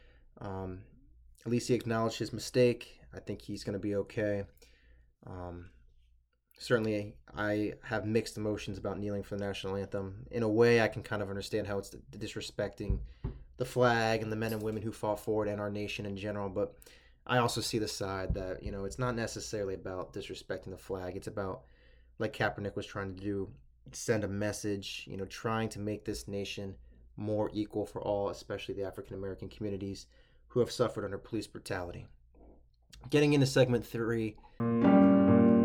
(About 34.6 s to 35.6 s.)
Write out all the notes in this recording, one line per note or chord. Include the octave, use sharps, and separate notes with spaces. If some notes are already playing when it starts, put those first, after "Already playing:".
Already playing: A#2
G3 C#4
A#2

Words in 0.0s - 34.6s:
um, at least he acknowledged his mistake. I think he's going to be okay. Um, certainly, I have mixed emotions about kneeling for the national anthem. In a way, I can kind of understand how it's disrespecting the flag and the men and women who fought for it and our nation in general. But I also see the side that, you know, it's not necessarily about disrespecting the flag. It's about, like Kaepernick was trying to do, send a message, you know, trying to make this nation more equal for all, especially the African American communities who have suffered under police brutality. Getting into segment three,